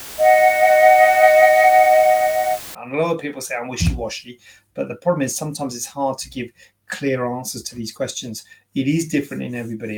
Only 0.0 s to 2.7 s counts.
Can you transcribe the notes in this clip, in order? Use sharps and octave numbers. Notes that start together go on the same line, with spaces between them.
D#5 F#5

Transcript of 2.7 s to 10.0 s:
And a lot of people say I'm wishy washy, but the problem is sometimes it's hard to give clear answers to these questions. It is different in everybody.